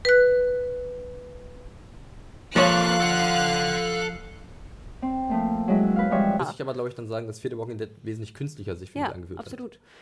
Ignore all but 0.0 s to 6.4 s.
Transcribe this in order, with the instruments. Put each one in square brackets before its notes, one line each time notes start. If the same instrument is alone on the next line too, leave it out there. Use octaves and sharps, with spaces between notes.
[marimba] B4 F#6
[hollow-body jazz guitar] F3 C#5 [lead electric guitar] A#3 A4 [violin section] F5 F#6
[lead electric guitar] A4 F#5
[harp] C4
F3 A3 A#3
F#3 G#3 E4
B4 F5
E3 F3 G3 G#3 C#5 E5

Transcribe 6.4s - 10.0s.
muss ich aber, glaube ich, dann sagen, dass the Walking Dead wesentlich künstlicher sich für mich ja, angefühlt hat. absolut.